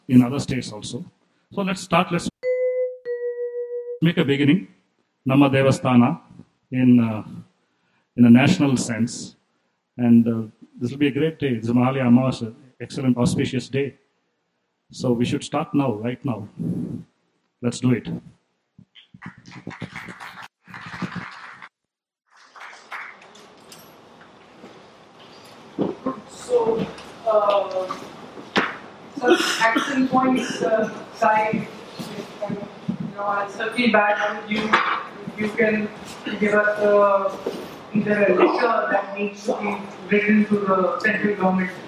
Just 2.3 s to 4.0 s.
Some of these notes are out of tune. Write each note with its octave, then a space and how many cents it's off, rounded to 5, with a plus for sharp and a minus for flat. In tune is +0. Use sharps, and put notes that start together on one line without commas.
B4 +40
B4 -40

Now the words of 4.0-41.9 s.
make a beginning. Namma Devasthana in uh, in a national sense, and uh, this will be a great day. This is Mahalaya Amavasya, excellent auspicious day. So we should start now, right now. Let's do it. So, uh, such action points, uh, Sai, um, you know, I'll circle back with you. You can give us uh, either a letter that needs to be written to the central government.